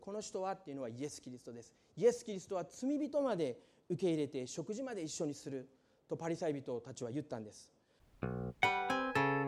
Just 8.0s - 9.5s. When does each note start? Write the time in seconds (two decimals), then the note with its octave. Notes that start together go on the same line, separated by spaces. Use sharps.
8.23 B1
8.63 G3 B4 F#5
8.90 C4 G#5
9.15 C#3 A4